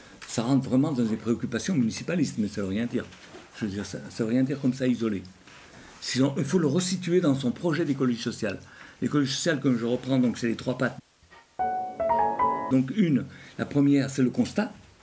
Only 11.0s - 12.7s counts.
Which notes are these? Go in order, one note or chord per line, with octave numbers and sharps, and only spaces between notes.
F#5
E5
A#5
G#5
B5